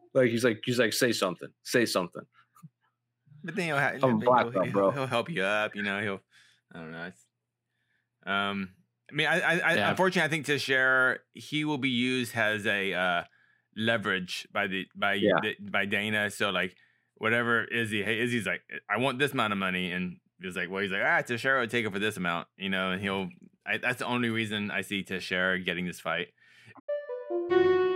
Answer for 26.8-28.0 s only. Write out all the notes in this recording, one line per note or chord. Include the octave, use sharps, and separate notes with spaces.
D5
B4
F4
F4 F#4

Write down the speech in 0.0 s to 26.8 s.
Like he's like, he's like, say something, say something. But then he'll, ha- I'm he'll, black he'll, belt, bro. he'll help you up. You know, he'll. I don't know. It's, um, I mean, I, I, I Yeah. unfortunately, I think Teixeira he will be used as a uh, leverage by the by Yeah. the, by Dana. So like, whatever Izzy, hey Izzy's like, I want this amount of money, and he's like, well, he's like, ah, Teixeira will take it for this amount, you know, and he'll. I, that's the only reason I see Teixeira getting this fight.